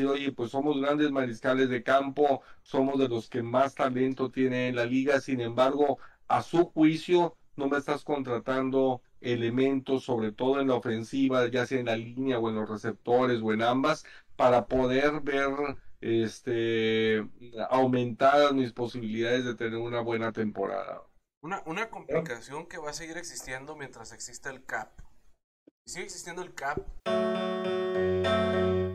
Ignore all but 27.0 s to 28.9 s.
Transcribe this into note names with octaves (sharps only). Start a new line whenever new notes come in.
F#3 A3
F#3
F#3
F#2
F#3 A3 C4
F#2